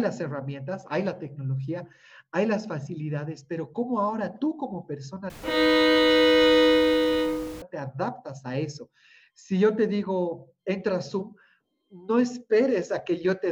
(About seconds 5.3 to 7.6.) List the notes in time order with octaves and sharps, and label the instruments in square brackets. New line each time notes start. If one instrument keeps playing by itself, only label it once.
[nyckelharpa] D#4 B4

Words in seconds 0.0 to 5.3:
las herramientas, hay la tecnología, hay las facilidades, pero ¿cómo ahora tú como persona